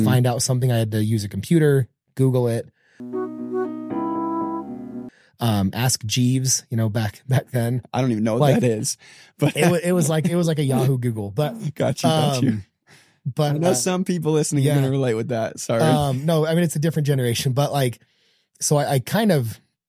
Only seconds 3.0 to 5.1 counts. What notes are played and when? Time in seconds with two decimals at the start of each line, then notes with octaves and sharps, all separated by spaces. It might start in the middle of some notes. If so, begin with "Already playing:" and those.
Already playing: B2
3.12 D#4 F#4
3.38 B2
3.51 F#4
3.64 D#4
3.90 C#2 E4
4.15 C#2
4.41 C#2
4.67 B2
4.92 B2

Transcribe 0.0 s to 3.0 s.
find out something, I had to use a computer, Google it,